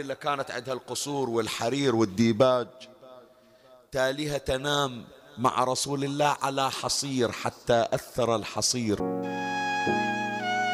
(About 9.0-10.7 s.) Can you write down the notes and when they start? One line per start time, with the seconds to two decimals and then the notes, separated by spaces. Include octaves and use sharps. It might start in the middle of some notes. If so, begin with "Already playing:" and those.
Already playing: A#2 F#3 C#4 F#4 A#4
9.30 G#5
9.86 A#2 G#3 D#4 G#4
10.43 F#5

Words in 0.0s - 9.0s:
اللي كانت عندها القصور والحرير والديباج. تاليها تنام مع رسول الله على حصير حتى أثر الحصير